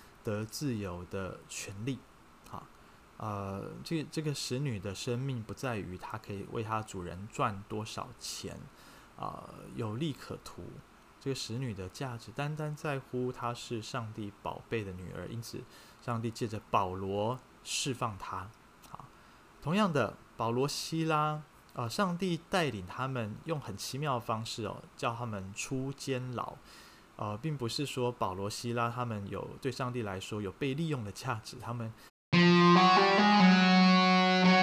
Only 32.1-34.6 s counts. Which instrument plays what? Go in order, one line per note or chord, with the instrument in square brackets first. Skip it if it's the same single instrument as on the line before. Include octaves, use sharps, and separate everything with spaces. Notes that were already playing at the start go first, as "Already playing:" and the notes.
[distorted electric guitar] F3
F#3
G3
G#3
F#3
F#3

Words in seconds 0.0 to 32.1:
得自由的权利。啊，呃，这这个使女的生命不在于她可以为她主人赚多少钱，啊，有利可图。这个使女的价值单单在乎她是上帝宝贝的女儿，因此上帝借着保罗释放她。啊，同样的，保罗、希拉。啊！上帝带领他们用很奇妙的方式哦，叫他们出监牢。呃，并不是说保罗、希拉他们有对上帝来说有被利用的价值，他们